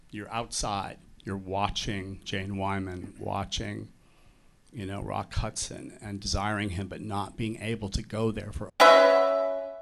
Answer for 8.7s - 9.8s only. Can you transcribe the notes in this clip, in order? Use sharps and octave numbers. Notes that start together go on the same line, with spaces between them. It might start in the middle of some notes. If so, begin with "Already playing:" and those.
C#4 F#4 B4 E5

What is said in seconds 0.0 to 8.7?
You're outside. You're watching Jane Wyman, watching, you know, Rock Hudson, and desiring him, but not being able to go there for